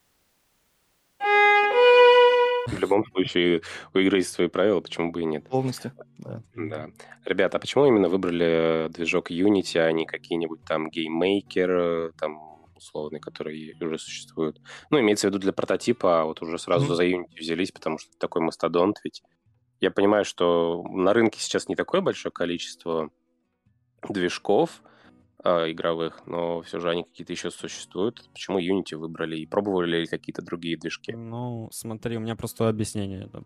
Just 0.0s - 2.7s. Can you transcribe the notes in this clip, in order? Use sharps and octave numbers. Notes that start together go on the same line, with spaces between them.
G#4
B4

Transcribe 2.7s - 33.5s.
В любом случае, у игры есть свои правила, почему бы и нет. Условности. Да. Да. Ребята, а почему именно выбрали э, движок Unity, а не какие-нибудь там GameMaker, э, там условные, которые уже существуют? Ну, имеется в виду для прототипа, а вот уже сразу Мгм. за Unity взялись, потому что такой мастодонт ведь. Я понимаю, что на рынке сейчас не такое большое количество движков э, игровых, но все же они какие-то еще существуют. Почему Unity выбрали и пробовали ли какие-то другие движки? Ну, смотри, у меня просто объяснение.